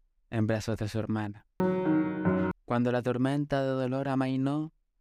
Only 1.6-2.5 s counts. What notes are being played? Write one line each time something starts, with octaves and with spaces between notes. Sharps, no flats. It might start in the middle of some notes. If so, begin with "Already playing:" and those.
Already playing: F#3
D#3
F#2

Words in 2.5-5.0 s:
Cuando la tormenta de dolor amainó,